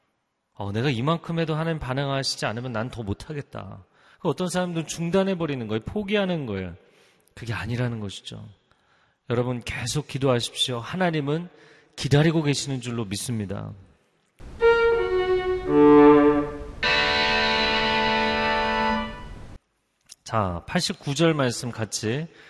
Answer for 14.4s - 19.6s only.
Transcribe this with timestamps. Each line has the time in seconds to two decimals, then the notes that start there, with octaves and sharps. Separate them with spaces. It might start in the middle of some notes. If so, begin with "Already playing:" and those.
14.61 A#4
14.96 F#4
15.70 D3
16.84 A3 F#4 B4 D5 B5